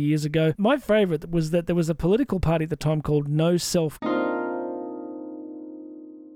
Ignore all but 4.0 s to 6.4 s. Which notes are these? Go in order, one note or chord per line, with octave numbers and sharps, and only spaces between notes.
A#3 C4 D4 D#4 F4